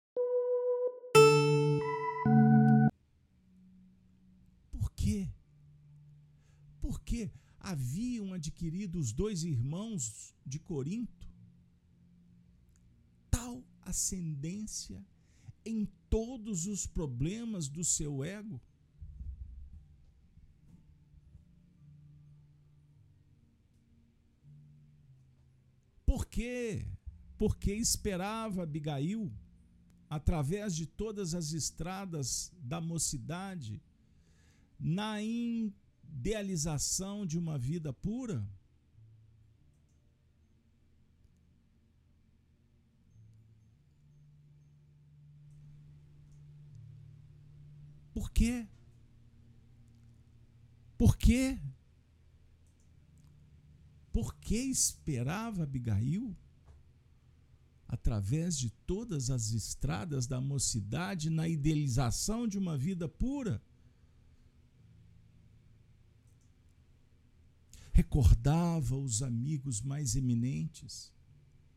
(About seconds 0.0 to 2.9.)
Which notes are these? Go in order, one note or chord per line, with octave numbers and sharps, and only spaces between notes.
B4
D3 A4
B5
C#3 A3 F#5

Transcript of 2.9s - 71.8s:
Por quê? Porque haviam adquirido os dois irmãos de Corinto tal ascendência em todos os problemas do seu ego Por quê? porque esperava Abigail, através de todas as estradas da mocidade, na idealização de uma vida pura? Por quê? Por quê? Por que esperava Abigail? Através de todas as estradas da mocidade na idealização de uma vida pura. Recordava os amigos mais eminentes